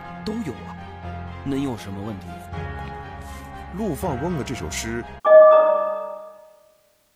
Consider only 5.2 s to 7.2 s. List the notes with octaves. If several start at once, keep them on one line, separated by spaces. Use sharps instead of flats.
D#5 G#5 D6
D5 A#5 D#6